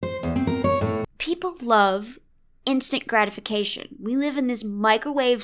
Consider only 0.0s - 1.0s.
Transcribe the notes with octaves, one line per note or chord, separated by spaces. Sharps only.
C5
E2
C4
A#4
C#5
A2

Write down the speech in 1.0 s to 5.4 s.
people love instant gratification. We live in this microwave